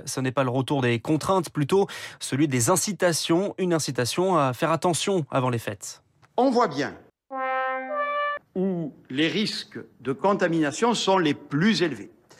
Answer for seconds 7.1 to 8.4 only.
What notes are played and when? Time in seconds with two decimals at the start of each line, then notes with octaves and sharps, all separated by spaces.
7.31 C4
7.89 D5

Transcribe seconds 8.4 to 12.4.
où les risques de contamination sont les plus élevés.